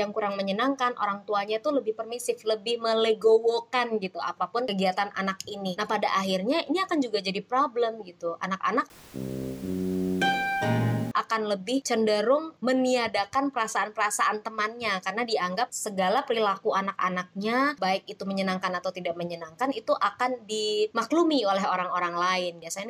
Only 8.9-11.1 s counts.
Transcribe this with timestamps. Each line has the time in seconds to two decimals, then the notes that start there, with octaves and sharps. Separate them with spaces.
9.14 C2
9.63 F#2
10.21 G5
10.62 A1 A#2 G#3 D#4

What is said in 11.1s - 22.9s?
akan lebih cenderung meniadakan perasaan-perasaan temannya karena dianggap segala perilaku anak-anaknya baik itu menyenangkan atau tidak menyenangkan itu akan dimaklumi oleh orang-orang lain. Biasanya